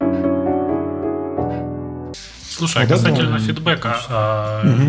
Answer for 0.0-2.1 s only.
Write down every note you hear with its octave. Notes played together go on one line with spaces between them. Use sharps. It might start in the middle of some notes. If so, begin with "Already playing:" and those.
F#2 D3 F#3 C#4 E4
C#4 E4
D4 F#4
F#2 D3 F#3 E4 G#4
E4 G#4
E2 B2 F#3 D4 F#4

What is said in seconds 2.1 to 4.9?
Слушай, вот касательно это... фидбэка э, угу.